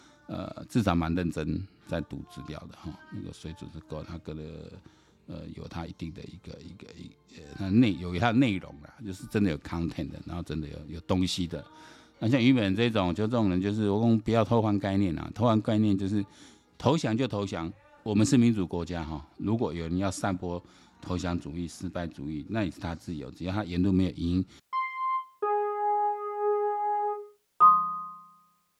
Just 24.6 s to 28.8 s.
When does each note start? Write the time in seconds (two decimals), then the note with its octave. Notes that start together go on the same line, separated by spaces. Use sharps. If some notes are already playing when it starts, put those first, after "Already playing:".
24.73 C6
25.42 G#4
27.60 C6 D#6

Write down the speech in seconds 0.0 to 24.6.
呃至少蛮认真在读资料的哈，那个水准是够，他个的呃有他一定的一个一个一 呃内有他内容啦，就是真的有 content 的，然后真的有有东西的。那像于本这种，就这种人，就是我讲不要偷换概念啊！偷换概念就是投降就投降。我们是民主国家哈，如果有人要散播投降主义、失败主义，那也是他自由，只要他言论没有影，